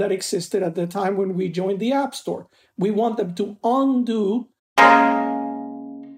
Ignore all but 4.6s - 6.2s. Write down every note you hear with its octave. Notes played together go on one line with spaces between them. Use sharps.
C#3 G#3 A#3